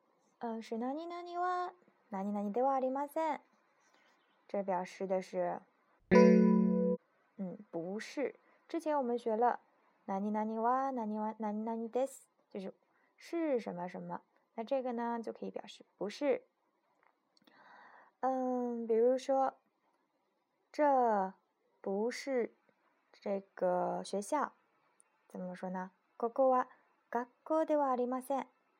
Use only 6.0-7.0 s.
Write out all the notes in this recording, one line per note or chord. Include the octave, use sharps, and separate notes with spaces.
F#3 A3 B4